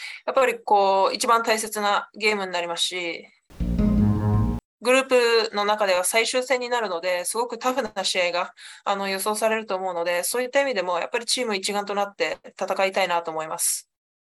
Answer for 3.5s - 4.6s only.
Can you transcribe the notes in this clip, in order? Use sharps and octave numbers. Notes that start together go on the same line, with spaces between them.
A#1
A#1 G#3
G#2
G#2
A#1